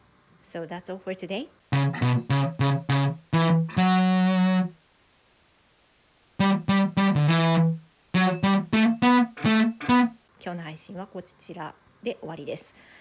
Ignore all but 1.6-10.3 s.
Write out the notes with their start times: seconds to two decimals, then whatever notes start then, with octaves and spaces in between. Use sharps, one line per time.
1.73 C#3
2.02 B2
2.30 C#3
2.60 C#3
2.89 C#3
3.33 E3
3.77 F#3
6.40 G3
6.69 G3
6.97 G3
7.16 D3
7.27 E3
8.15 F#3
8.43 G3
8.73 A3
9.02 B3
9.46 A3
9.89 B3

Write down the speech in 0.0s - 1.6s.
So that's all for today.